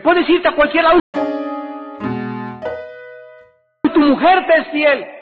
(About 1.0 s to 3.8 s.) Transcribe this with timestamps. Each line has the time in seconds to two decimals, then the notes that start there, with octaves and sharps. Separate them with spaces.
1.14 C#4 D4 G#4 D5 D#5 G#5
2.00 B2 G#3
2.62 B4 D#5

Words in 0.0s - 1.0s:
puedes irte a cualquier lado